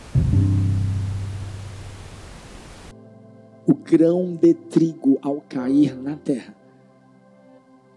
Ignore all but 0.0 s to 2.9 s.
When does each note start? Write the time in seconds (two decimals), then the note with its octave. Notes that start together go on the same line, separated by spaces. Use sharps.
0.15 D1 G#1 C3
0.32 E1 G2 C3 D4